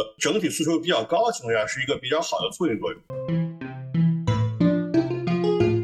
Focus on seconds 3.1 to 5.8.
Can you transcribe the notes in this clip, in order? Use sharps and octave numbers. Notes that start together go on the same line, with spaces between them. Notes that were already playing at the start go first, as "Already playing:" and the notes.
Already playing: C3 C5
E3
C3
E3
A2 B4
F3 D4
C3 E4
F4
F3 F4
G#4
A2 F4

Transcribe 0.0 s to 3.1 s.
整体诉求比较高的情况下，是一个比较好的促进作用。